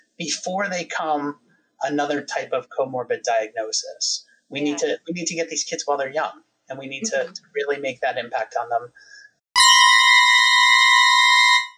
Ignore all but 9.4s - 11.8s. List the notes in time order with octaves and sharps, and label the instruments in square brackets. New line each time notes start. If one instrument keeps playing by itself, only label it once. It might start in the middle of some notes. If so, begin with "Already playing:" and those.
[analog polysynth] B5 C6 A#6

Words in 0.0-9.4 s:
before they come another type of comorbid diagnosis. We yeah. need to we need to get these kids while they're young and we need mm-hmm. to, to really make that impact on them